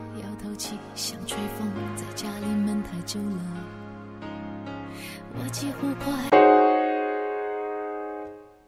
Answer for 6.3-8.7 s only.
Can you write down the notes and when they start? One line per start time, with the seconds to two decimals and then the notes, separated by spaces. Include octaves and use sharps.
6.32 D#4 F#4 G#4 C5 C#5 F#5